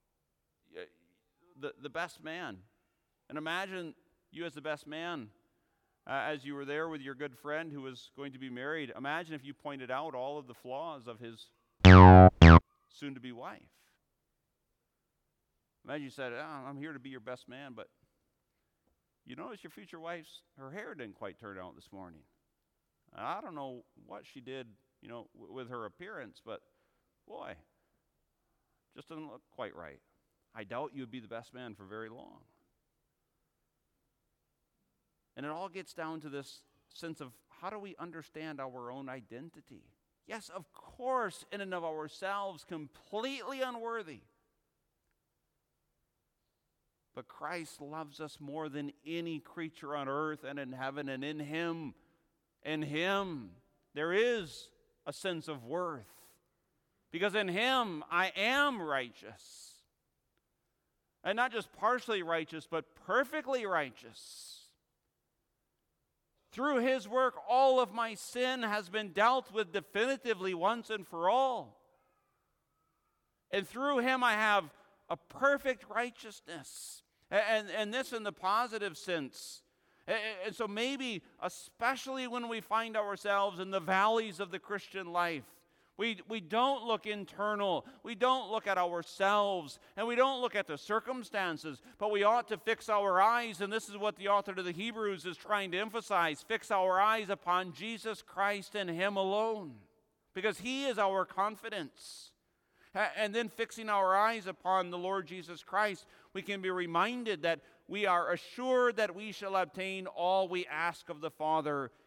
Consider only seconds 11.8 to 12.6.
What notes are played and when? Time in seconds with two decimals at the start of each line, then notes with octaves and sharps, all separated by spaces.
11.85 F#2
12.42 E2